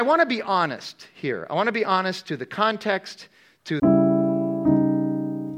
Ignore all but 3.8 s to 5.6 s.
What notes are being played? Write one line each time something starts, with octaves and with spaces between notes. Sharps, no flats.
C#3 G3 E4
C#3 G3 D#4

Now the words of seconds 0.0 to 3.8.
want to be honest here. I want to be honest to the context, to